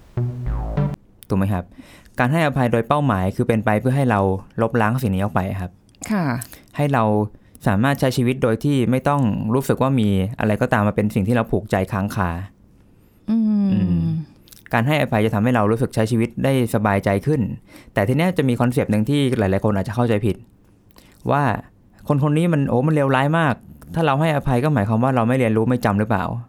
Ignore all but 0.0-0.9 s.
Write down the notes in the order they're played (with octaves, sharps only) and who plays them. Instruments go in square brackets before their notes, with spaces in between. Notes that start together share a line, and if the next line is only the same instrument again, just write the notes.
[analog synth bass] B2
[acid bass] A1
[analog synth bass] D3 [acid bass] G3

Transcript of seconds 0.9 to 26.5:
ถูกไหมครับการให้อภัยโดยเป้าหมายคือเป็นไปเพื่อให้เราลบล้างสิ่งนี้ออกไปครับค่ะให้เราสามารถใช้ชีวิตโดยที่ไม่ต้องรู้สึกว่ามีอะไรก็ตามมาเป็นสิ่งที่เราผูกใจค้างคาอือืมมการให้อภัยจะทำให้เรารู้สึกใช้ชีวิตได้สบายใจขึ้น แต่ทีเนี้ยจะมี concept หนึ่งที่หลาย ๆ คนอาจจะเข้าใจผิด ว่าคนคนนี้มันโอ้มันเลวร้ายมากถ้าเราให้อภัยก็หมายความว่าเราไม่เรียนรู้ไม่จำหรือเปล่า